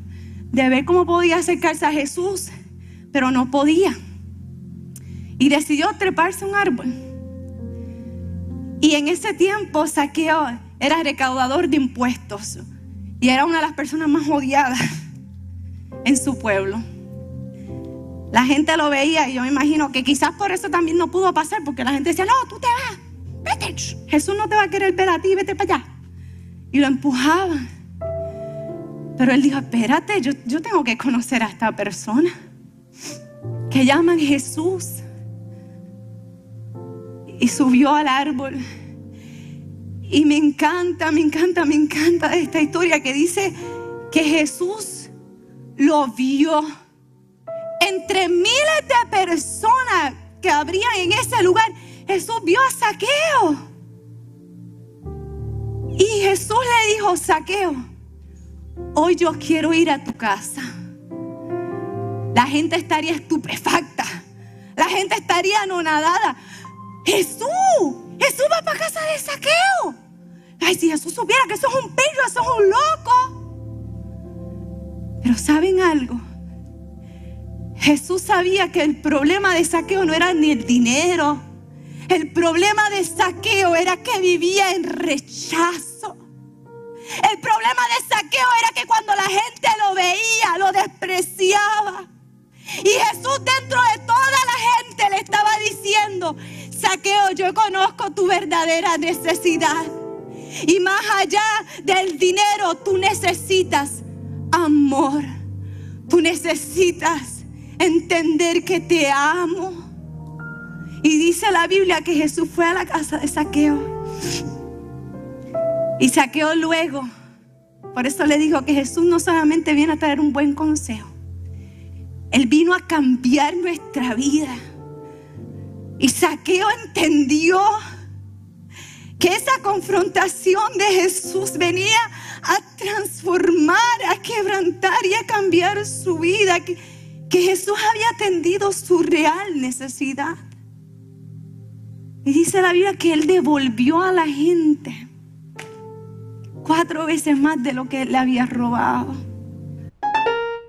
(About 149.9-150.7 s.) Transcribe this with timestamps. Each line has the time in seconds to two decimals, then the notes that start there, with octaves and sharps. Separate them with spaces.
150.03 G#5
150.14 A5
150.26 A#4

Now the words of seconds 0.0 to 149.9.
de ver cómo podía acercarse a Jesús, pero no podía. Y decidió treparse a un árbol. Y en ese tiempo Saqueo era recaudador de impuestos y era una de las personas más odiadas en su pueblo. La gente lo veía y yo me imagino que quizás por eso también no pudo pasar, porque la gente decía, no, tú te vas, vete, Jesús no te va a querer ver a ti, vete para allá. Y lo empujaba. Pero él dijo, espérate, yo, yo tengo que conocer a esta persona que llaman Jesús. Y subió al árbol. Y me encanta, me encanta, me encanta esta historia que dice que Jesús lo vio entre miles de personas que habrían en ese lugar. Jesús vio a Saqueo. Y Jesús le dijo, Saqueo, hoy yo quiero ir a tu casa. La gente estaría estupefacta. La gente estaría anonadada. Jesús, Jesús va para casa de Saqueo. Ay, si Jesús supiera que eso es un pillo, eso es un loco. Pero ¿saben algo? Jesús sabía que el problema de Saqueo no era ni el dinero. El problema de Saqueo era que vivía en rechazo. El problema de Saqueo era que cuando la gente lo veía, lo despreciaba. Y Jesús dentro de toda la gente le estaba diciendo, Saqueo, yo conozco tu verdadera necesidad. Y más allá del dinero, tú necesitas amor. Tú necesitas entender que te amo. Y dice la Biblia que Jesús fue a la casa de Saqueo. Y Saqueo luego, por eso le digo que Jesús no solamente viene a traer un buen consejo, Él vino a cambiar nuestra vida. Y Saqueo entendió que esa confrontación de Jesús venía a transformar, a quebrantar y a cambiar su vida. Que, que Jesús había atendido su real necesidad. Y dice la Biblia que Él devolvió a la gente cuatro veces más de lo que Él le había robado.